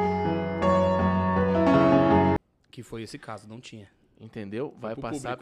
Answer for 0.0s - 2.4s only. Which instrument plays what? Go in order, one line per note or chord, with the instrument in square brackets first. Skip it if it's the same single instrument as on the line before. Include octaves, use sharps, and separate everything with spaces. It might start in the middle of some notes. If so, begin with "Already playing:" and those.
Already playing: [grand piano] F#2 G#4
E3
F#2 C#5
F#2
F#2 B4
E4
C#4
C#3 E4
C#4
F#2 G#4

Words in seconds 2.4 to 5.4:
Que foi esse caso, não tinha. Entendeu? Vai pro passar público.